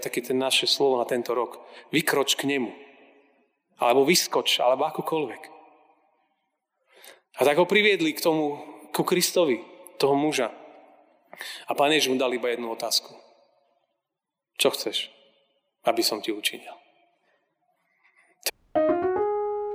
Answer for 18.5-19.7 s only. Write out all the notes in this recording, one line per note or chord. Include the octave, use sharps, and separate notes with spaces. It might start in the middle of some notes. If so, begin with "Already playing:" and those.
D#4
F4
F#4
G#4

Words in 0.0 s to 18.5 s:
také ten naše slovo na tento rok. Vykroč k nemu. Alebo vyskoč, alebo akokoľvek. A tak ho priviedli k tomu, ku Kristovi, toho muža. A pán Ježiš mu dal iba jednu otázku. Čo chceš, aby som ti učinil? To